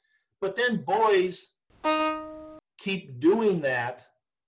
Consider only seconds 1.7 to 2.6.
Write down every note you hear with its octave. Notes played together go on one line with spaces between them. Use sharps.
D#4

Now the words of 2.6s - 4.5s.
keep doing that